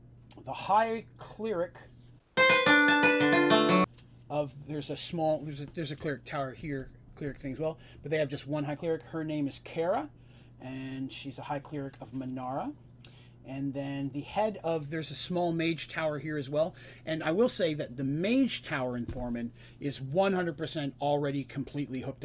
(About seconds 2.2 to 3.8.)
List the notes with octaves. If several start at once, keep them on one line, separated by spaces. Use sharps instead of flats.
C5
B4
D4
A5
B4
D3
F4
A3
F#3